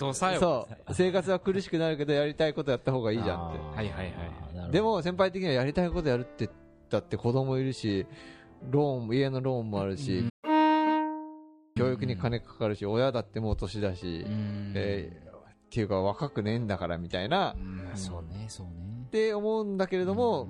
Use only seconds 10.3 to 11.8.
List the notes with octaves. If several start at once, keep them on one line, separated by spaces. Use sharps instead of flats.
D#4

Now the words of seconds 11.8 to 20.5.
教育に金かかるし、親だってもう年だし、うん。えーっていうか若くねえんだからみたいな、うん。そうね、そうね。っ。て思うんだけれども、うん。